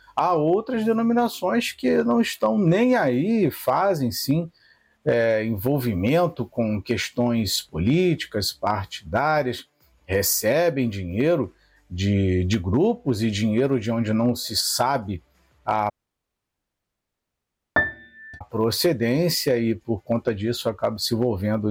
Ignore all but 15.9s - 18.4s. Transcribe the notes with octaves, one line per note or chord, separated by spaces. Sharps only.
A6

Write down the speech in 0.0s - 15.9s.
há outras denominações que não estão nem aí, fazem sim é, envolvimento com questões políticas, partidárias, recebem dinheiro de, de grupos e dinheiro de onde não se sabe a